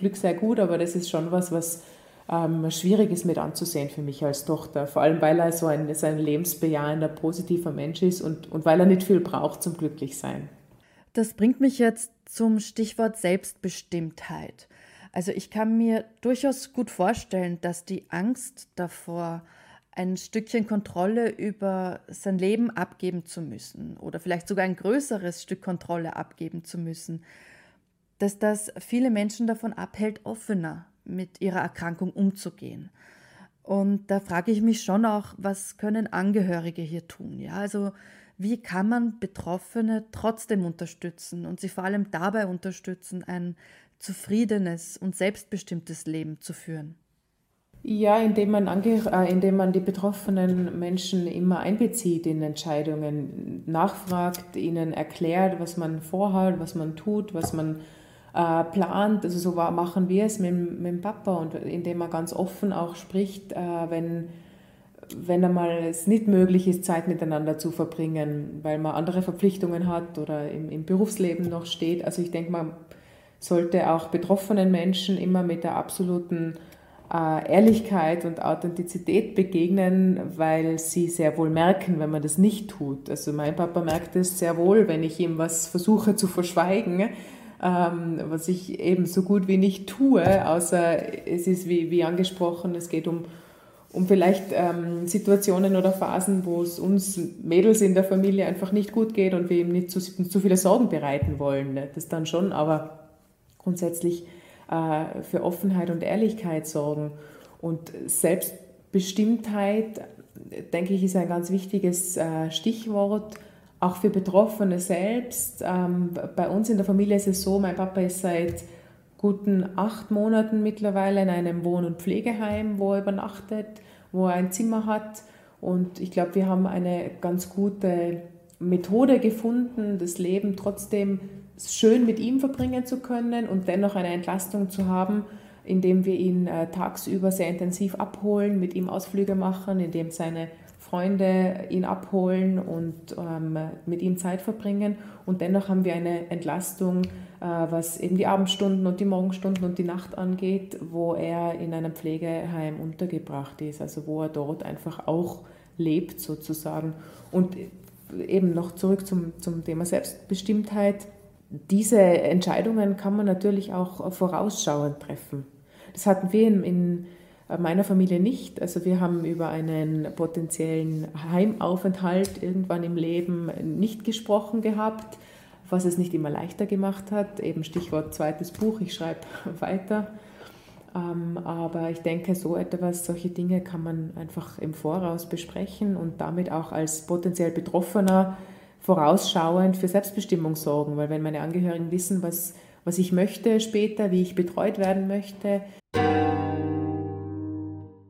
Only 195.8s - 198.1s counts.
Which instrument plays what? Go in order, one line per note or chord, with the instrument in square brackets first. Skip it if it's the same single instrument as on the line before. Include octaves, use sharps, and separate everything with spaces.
[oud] G2 D#3 B3